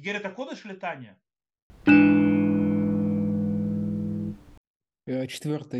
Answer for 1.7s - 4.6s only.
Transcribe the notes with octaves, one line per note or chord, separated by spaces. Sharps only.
G#2 E3 D4 F#6 E7